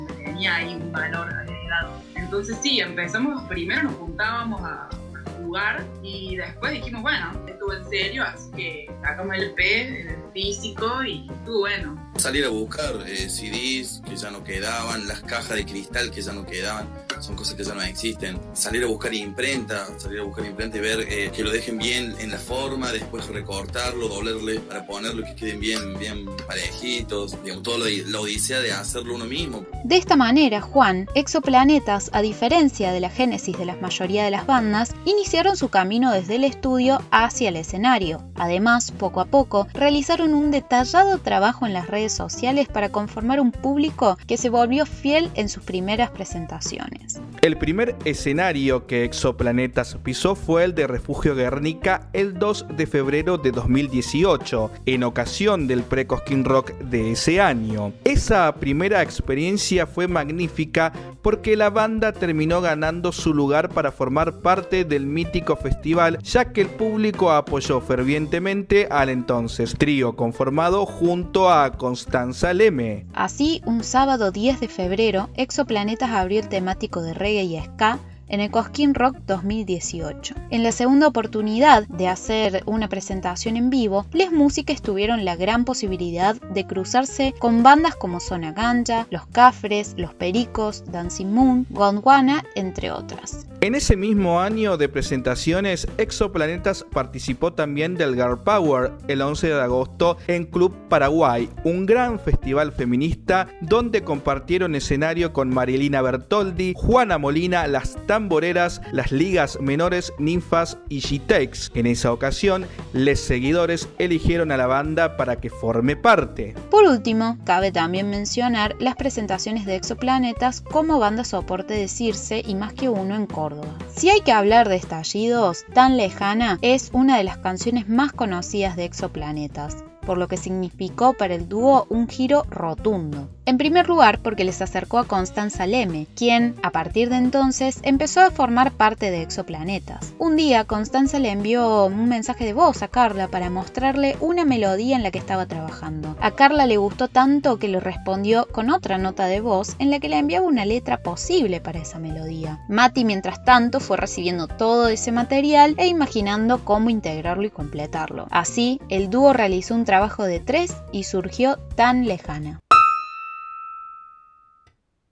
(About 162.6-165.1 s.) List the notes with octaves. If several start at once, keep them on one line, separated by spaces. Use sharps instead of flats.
D#6 E6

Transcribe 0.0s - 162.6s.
tenía ahí un valor agregado. Entonces sí, empezamos, primero nos juntábamos a, jugar y después dijimos, bueno, estuvo en serio, así que sacamos el P, el físico y estuvo bueno. Salir a buscar eh, CDs que ya no quedaban, las cajas de cristal que ya no quedaban son cosas que ya no existen. Salir a buscar imprenta, salir a buscar imprenta y ver eh, que lo dejen bien en la forma, después recortarlo, doblarle para ponerlo que queden bien, bien parejitos, digamos, toda la odisea de hacerlo uno mismo. De esta manera, Juan, Exoplanetas, a diferencia de la génesis de la mayoría de las bandas, iniciaron su camino desde el estudio hacia el escenario. Además, poco a poco, realizaron un detallado trabajo en las redes sociales para conformar un público que se volvió fiel en sus primeras presentaciones. El primer escenario que Exoplanetas pisó fue el de Refugio Guernica el 2 de febrero de 2018, en ocasión del pre-Cosquín Rock de ese año. Esa primera experiencia fue magnífica porque la banda terminó ganando su lugar para formar parte del mítico festival, ya que el público apoyó fervientemente al entonces trío conformado junto a Constanza Leme. Así, un sábado 10 de febrero, Exoplanetas abrió el temático de reggae y ska en el Cosquín Rock 2018. En la segunda oportunidad de hacer una presentación en vivo, Les Músicas tuvieron la gran posibilidad de cruzarse con bandas como Zona Ganja, Los Cafres, Los Pericos, Dancing Moon, Gondwana, entre otras. En ese mismo año de presentaciones, Exoplanetas participó también del Girl Power el 11 de agosto en Club Paraguay, un gran festival feminista donde compartieron escenario con Marilina Bertoldi, Juana Molina, Las las ligas menores Ninfas y G-Tex. En esa ocasión, les seguidores eligieron a la banda para que forme parte. Por último, cabe también mencionar las presentaciones de Exoplanetas como banda soporte de Circe y más que uno en Córdoba. Si hay que hablar de estallidos, Tan Lejana es una de las canciones más conocidas de Exoplanetas por lo que significó para el dúo un giro rotundo. En primer lugar, porque les acercó a Constanza Leme, quien, a partir de entonces, empezó a formar parte de Exoplanetas. Un día, Constanza le envió un mensaje de voz a Carla para mostrarle una melodía en la que estaba trabajando. A Carla le gustó tanto que le respondió con otra nota de voz en la que le enviaba una letra posible para esa melodía. Mati, mientras tanto, fue recibiendo todo ese material e imaginando cómo integrarlo y completarlo. Así, el dúo realizó un trabajo de tres y surgió tan lejana.